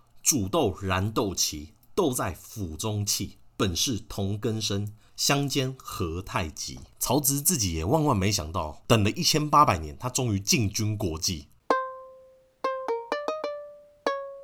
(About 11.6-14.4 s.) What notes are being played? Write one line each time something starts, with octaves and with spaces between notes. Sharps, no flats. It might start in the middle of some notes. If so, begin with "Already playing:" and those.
C5
C5
A#4
D5
D#5
D5
C#5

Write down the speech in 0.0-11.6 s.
煮豆燃豆萁，豆在釜中泣，本是同根生。相煎何太急？曹植自己也万万没想到，等了一千八百年，他终于进军国际。